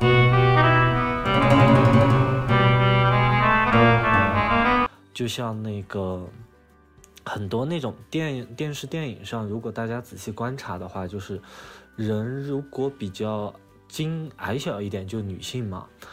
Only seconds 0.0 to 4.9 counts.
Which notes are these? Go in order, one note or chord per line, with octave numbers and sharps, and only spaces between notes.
B2 F#4
G4
D#4
E4
B3
C3 G3
C#3
C3 G#3
C#3
C3 G#3
C#3
C3 F#3
C#3
C3
C#3
C3
B2 G3
G3
G3
G#3
G#3
A3
B3
A#2 A#3
A3
G2
G#3
A#3
B3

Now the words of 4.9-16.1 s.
就像那个很多那种电电视电影上，如果大家仔细观察的话，就是人如果比较精矮小一点，就女性嘛。